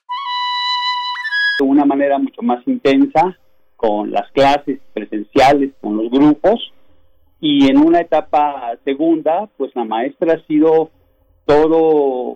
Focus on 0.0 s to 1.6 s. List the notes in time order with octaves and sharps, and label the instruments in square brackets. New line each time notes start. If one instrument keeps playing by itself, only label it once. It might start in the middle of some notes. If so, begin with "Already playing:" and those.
[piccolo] B5
C#6
B5
B6
A6
G#6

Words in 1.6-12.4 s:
una manera mucho más intensa, con las clases presenciales, con los grupos, y en una etapa segunda, pues la maestra ha sido todo